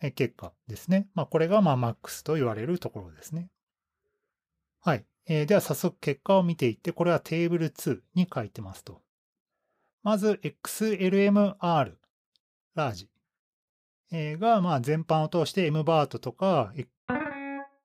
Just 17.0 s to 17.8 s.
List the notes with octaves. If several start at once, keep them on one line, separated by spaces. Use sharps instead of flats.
B3
D4
D#4
D4
C#4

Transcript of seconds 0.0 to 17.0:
結果ですね。まあ、これが、まあ、マックスと言われるところですね。はい。えー、では、早速結果を見ていって、これはテーブル2に書いてますと。まず、XLMR、ラージ。えー、が、まあ、全般を通して MBART とか、